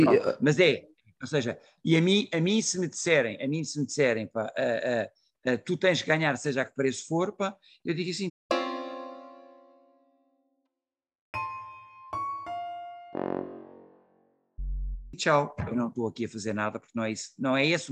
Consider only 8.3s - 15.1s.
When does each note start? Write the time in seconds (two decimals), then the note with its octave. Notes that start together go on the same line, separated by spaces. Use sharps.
8.51 C4 C#4 F4 D5
11.34 A5 C6 D#7
12.13 C#6
12.46 F5
13.13 F#1
14.58 F#1